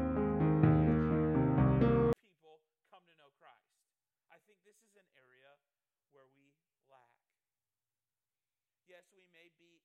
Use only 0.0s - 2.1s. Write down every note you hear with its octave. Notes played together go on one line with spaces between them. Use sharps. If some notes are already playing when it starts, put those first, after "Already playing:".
Already playing: D#2 C4
G#3
D#3
D#2
A#3
D#3
C3
C2
A#3